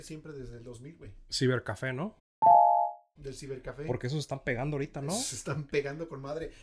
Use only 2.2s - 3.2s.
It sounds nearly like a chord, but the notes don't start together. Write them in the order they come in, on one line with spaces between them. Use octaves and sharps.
A5 F5 G#5 D#5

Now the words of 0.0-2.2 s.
siempre desde el 2000, güey. Cibercafé, ¿no?